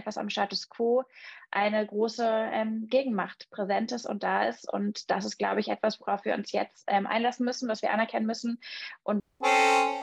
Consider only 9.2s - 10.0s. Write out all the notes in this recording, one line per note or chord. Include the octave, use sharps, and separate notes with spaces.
C4 C#4 A4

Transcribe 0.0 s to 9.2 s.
etwas am Status quo, eine große ähm, Gegenmacht präsent ist und da ist. Und das ist, glaube ich, etwas, worauf wir uns jetzt ähm, einlassen müssen, was wir anerkennen müssen und